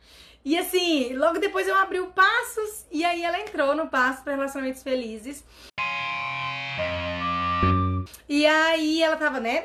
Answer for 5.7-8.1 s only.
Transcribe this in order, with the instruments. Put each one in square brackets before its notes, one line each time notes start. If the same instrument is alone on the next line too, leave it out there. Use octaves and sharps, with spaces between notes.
[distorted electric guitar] F5 G#5 [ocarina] C6
[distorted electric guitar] F2 [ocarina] D#5
[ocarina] D6
[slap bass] F#2